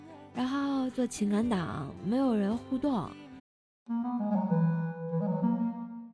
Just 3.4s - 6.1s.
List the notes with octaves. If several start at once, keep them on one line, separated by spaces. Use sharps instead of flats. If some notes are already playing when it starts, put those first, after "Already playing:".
A#3
B3
G#3
G#3
F#3
E3
E3
G#3
F#3
A#3
A#3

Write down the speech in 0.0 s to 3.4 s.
然后做情感档，没有人互动。